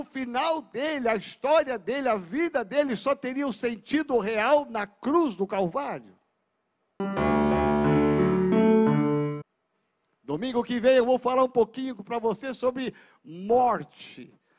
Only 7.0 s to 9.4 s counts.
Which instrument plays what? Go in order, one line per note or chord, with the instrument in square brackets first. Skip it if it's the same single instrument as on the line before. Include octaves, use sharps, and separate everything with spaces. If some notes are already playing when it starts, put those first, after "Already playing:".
Already playing: [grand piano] G3
D2
D2
D3
F#3
A3
D3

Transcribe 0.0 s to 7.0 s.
final dele, a história dele, a vida dele só teria o sentido real na cruz do Calvário.